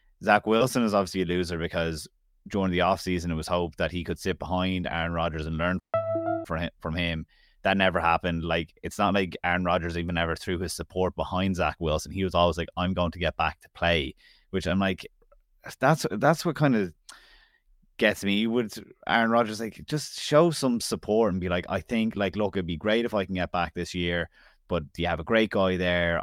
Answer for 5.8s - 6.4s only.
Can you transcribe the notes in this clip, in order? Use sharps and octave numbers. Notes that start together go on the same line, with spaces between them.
G#2 E5
E4
F5